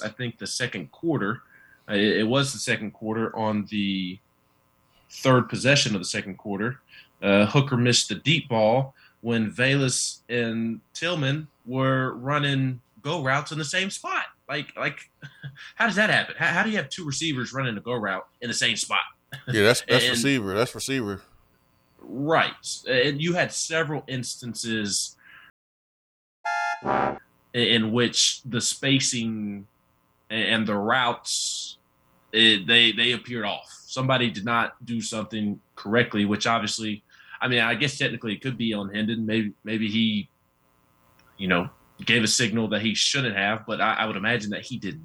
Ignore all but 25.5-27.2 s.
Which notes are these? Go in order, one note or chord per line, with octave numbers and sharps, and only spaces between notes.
F5 G#5 A5
C#2 B2 G3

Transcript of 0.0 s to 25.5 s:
I think the second quarter. Uh, it, it was the second quarter on the third possession of the second quarter. Uh, Hooker missed the deep ball when Velus and Tillman were running go routes in the same spot. Like, like, how does that happen? How, how do you have two receivers running a go route in the same spot? Yeah, that's that's And- receiver. That's receiver. Right. And you had several instances